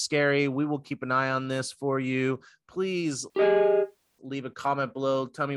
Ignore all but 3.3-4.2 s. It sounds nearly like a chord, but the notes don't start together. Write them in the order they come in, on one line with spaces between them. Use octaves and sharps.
G4 D#5 G#4